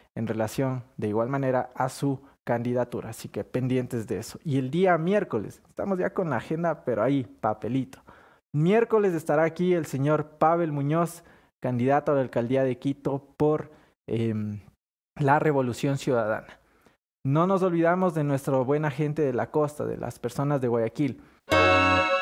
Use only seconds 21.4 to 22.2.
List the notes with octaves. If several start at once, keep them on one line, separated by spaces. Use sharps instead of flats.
F#2 D#4 C#5 F#5 E6